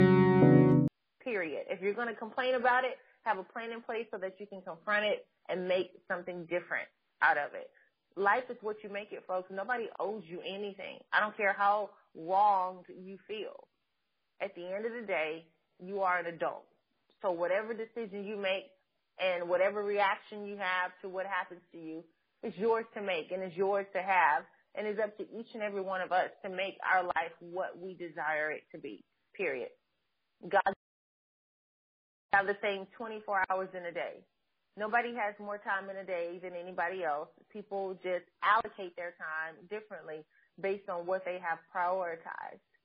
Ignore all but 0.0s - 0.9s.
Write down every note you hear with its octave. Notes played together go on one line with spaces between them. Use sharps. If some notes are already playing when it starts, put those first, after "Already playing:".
Already playing: C#3 F#3 G3 C#4
C#3 E3 B3 D4